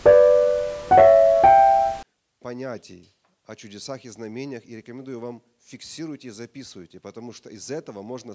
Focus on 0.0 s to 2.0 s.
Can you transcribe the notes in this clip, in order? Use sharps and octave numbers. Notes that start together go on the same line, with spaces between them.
B4 D5
F#5
C#5 E5
E5 G5